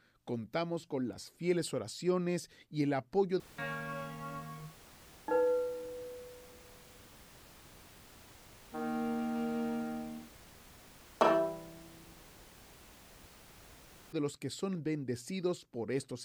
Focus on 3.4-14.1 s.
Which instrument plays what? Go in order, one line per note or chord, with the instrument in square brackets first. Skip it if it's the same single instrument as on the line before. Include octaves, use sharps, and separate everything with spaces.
[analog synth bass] D#3 [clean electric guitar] A#3 [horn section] C#4 [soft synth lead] C#6
[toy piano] D#4 B4
[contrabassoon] D#3 [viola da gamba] A#3
[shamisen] E3 G3 E4